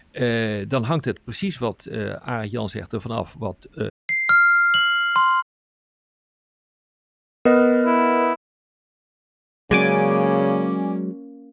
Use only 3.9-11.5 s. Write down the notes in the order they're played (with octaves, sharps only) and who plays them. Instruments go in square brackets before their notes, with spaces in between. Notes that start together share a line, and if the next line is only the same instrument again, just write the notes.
[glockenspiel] C7
F6
F#7
C6
[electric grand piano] B3 [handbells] A#4 B4 D#5
[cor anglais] E4
[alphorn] C#3 [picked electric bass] F#3 G#3 [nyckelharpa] A#3 C#4 [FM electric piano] D5 G#5 D6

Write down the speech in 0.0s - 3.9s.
Dan hangt het precies wat Arendt Jan zegt er vanaf wat